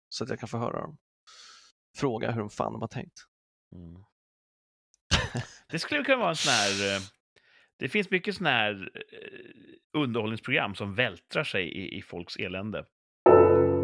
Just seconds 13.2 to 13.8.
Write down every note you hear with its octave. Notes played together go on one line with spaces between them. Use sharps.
F#2 C#3 F3 A4 B4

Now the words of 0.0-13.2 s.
Så att jag kan få höra dem. Fråga hur de fan de har tänkt. Mm. Det skulle kunna vara en sån här... eh, Det finns mycket sån här eh, underhållningsprogram som vältrar sig i, i folks elände.